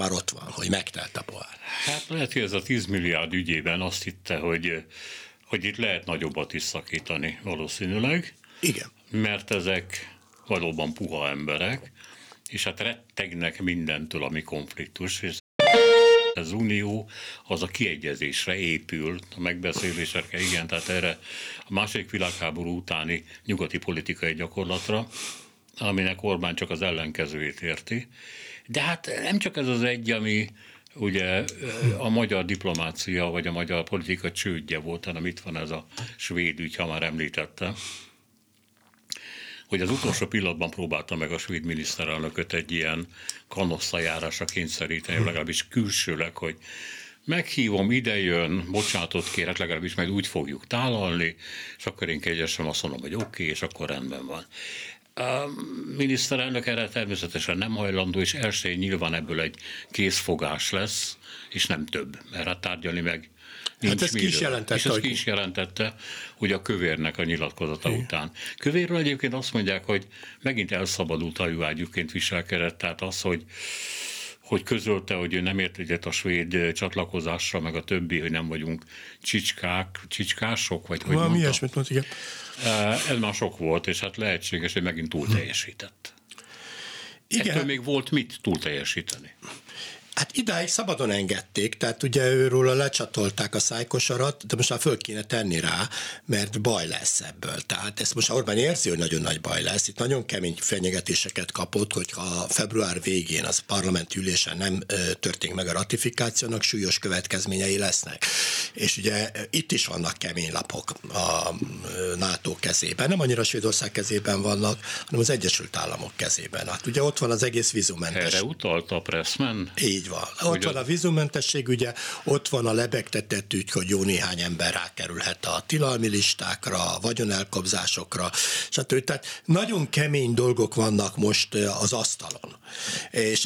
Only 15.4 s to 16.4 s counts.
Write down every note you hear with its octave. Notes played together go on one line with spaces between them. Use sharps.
D5
F5
A#4